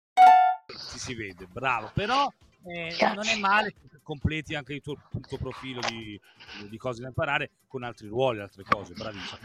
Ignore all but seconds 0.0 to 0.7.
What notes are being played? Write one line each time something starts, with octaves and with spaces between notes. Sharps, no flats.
F5 F#5 A5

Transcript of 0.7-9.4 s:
ti si vede, bravo. Però eh, non è male che completi anche il tuo, il tuo profilo di, di, cose da imparare con altri ruoli, altre cose, bravissimo.